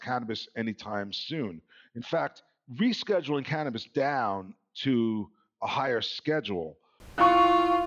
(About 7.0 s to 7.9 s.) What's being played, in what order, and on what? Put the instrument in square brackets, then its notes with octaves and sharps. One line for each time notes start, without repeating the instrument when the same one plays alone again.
[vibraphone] E4 [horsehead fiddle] F4 [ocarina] F5 [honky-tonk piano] C#6 F#6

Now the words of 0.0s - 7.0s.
cannabis anytime soon. In fact, rescheduling cannabis down to a higher schedule